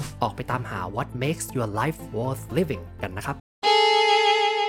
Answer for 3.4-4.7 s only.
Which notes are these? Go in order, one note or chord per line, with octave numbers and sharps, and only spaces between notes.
G#4 A4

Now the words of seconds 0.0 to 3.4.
ออกไปตามหา what makes your life worth living กันนะครับ